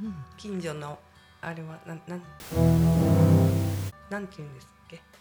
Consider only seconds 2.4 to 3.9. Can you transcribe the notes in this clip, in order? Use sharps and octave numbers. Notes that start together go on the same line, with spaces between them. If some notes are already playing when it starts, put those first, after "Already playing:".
E2 B2 E3
G2 C3 D#3 E3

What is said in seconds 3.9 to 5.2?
なんて言うんですっけ？